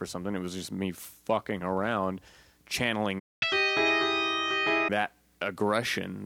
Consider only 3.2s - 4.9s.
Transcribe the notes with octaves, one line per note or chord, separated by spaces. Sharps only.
E5
G4 D#5
E4 G#4
G4
G4
E4 G#4